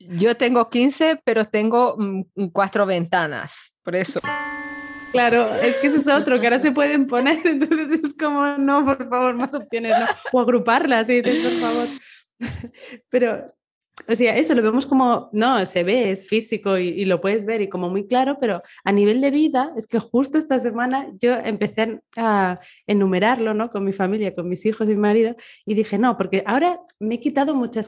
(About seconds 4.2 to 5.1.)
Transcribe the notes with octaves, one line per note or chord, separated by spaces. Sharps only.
C#4 D4 C#6 A6 C7